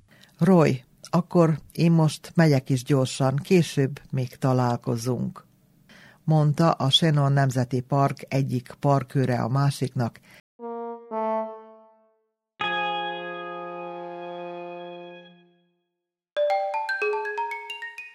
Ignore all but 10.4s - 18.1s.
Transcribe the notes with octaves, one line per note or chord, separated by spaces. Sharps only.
A#3
A3
F3 G#4 G#5
D5
G5
A5
G6
G#4
A5
G#6
A#5
C#7
F7
A#6
D#7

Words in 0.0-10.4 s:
Roy, akkor én most megyek is gyorsan, később még találkozunk. Mondta a Shannon Nemzeti Park egyik parkőre a másiknak